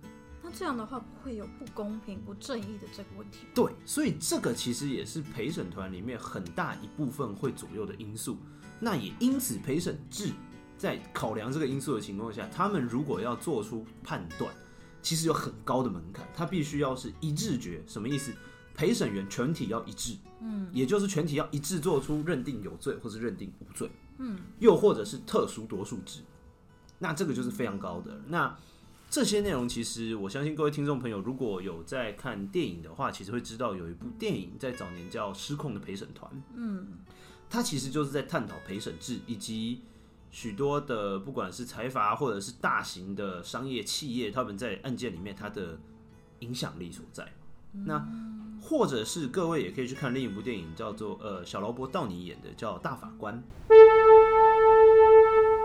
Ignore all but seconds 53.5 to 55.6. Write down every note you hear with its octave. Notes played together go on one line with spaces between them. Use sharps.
A4